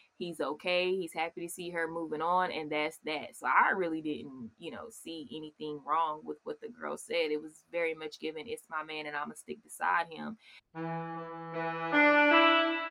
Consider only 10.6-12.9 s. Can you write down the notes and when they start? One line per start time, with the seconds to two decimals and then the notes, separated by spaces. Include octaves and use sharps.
10.76 E3
11.15 E3
11.53 E3
11.93 D4
12.32 E4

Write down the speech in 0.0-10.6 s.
he's okay. He's happy to see her moving on, and that's that. So I really didn't, you know, see anything wrong with what the girl said. It was very much given, it's my man, and I'm gonna stick beside him.